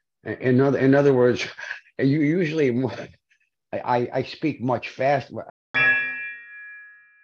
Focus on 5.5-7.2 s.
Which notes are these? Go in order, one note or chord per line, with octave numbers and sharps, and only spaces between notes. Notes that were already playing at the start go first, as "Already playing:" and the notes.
G#6 A#6 D7 E7